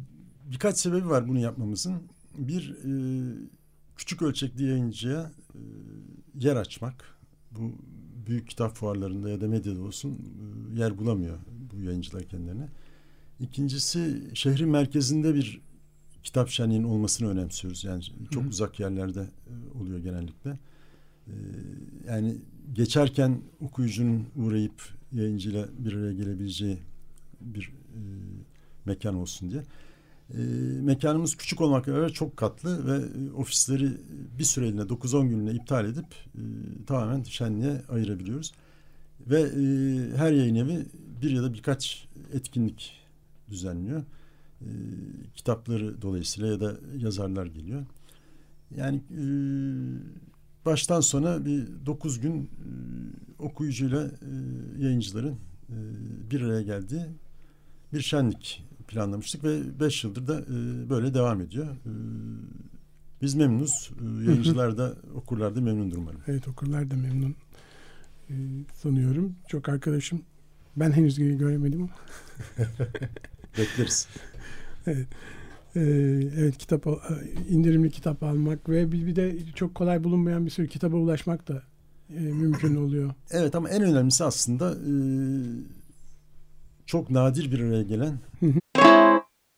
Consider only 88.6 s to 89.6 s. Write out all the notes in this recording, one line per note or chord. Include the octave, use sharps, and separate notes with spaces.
G#3 C4 E4 C5 C#5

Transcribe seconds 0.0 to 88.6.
birkaç sebebi var bunu yapmamızın. Bir, e, küçük ölçekli yayıncıya e, yer açmak. Bu büyük kitap fuarlarında ya da medyada olsun e, yer bulamıyor bu yayıncılar kendilerine. İkincisi şehrin merkezinde bir kitap şenliğinin olmasını önemsiyoruz. Yani çok Hı hı. uzak yerlerde e, oluyor genellikle. E, yani geçerken okuyucunun uğrayıp yayıncıyla bir araya gelebileceği bir e, mekan olsun diye. E, mekanımız küçük olmakla beraber çok katlı ve e, ofisleri bir süreliğine 9-10 günlüğüne iptal edip e, tamamen şenliğe ayırabiliyoruz. Ve e, her yayın evi bir ya da birkaç etkinlik düzenliyor. E, kitapları dolayısıyla ya da yazarlar geliyor. Yani e, baştan sona bir 9 gün e, okuyucuyla e, yayıncıların e, bir araya geldiği bir şenlik planlamıştık ve 5 yıldır da e, böyle devam ediyor. E, biz memnunuz. E, yayıncılar da okurlar da memnundur umarım. evet okurlar da memnun e, sanıyorum. Çok arkadaşım ben henüz göremedim ama Bekleriz. Ee, evet kitap indirimli kitap almak ve bir, bir de çok kolay bulunmayan bir sürü kitaba ulaşmak da e, mümkün oluyor. Evet ama en önemlisi aslında e, çok nadir bir araya gelen Hı hı.